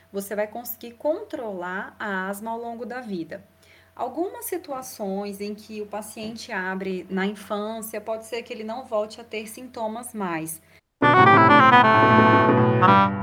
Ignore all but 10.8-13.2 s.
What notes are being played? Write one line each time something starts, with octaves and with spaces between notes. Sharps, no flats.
B2 D3 D4
F#4
A2 C3
G4
A2 C3
E4
A2 D4
C4
B3
A3
A2
B2
A2
B2
A2
B2
A2
B2
A2
F#3
G2 G3